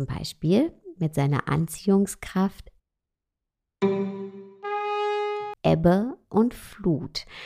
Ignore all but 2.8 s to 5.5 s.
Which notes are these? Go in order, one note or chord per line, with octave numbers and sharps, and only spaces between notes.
G3
G#4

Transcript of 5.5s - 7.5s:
Ebbe und Flut,